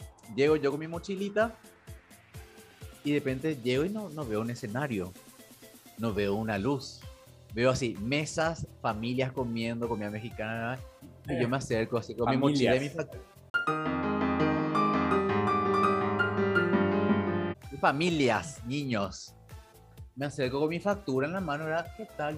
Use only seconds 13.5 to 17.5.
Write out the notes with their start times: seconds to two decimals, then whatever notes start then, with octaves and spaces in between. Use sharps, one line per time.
13.54 F6
13.67 D#3 D#6
13.85 F2
14.03 G#3
14.21 F2
14.40 D#3
14.57 F2
14.75 G#3 D6
14.94 F2
15.11 G3 D#6
15.29 G#2
15.47 G#2 D6
15.65 G3
15.74 D6
15.83 G3 D#6
16.01 G#2
16.19 G#2 F6
16.37 G3
16.55 F3 F6
16.73 G2
16.91 G#3
17.09 G2
17.26 F3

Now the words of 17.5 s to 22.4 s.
Familias, niños. Me acerco con mi factura en la mano, ¿verdad? ¿Qué tal?